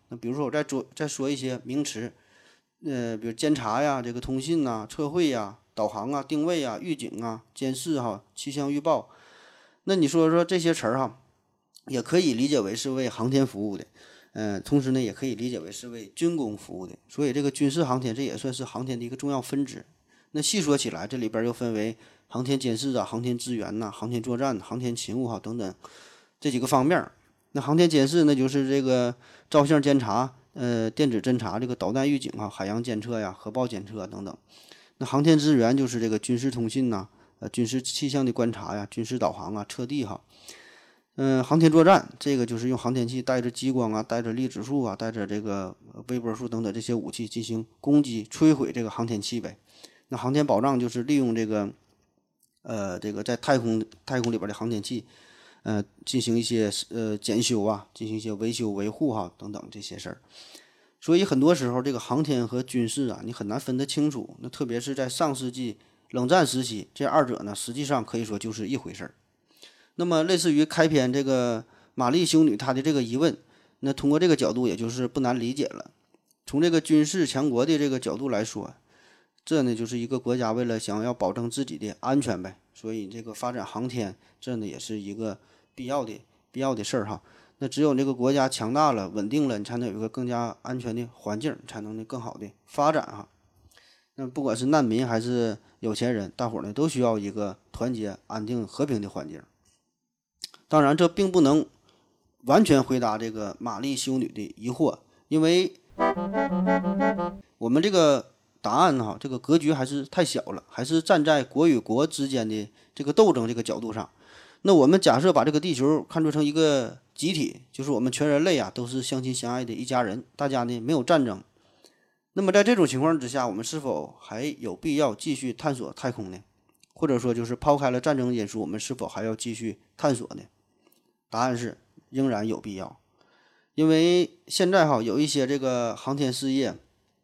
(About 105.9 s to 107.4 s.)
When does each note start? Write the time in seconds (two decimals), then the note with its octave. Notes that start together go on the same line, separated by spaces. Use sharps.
105.98 G3 B3 E4 G4
106.16 F3 G3
106.33 A3 C#4
106.49 F3 F#3
106.66 A3 C#4
106.83 F3 G3
106.99 A3 C#4
107.18 F3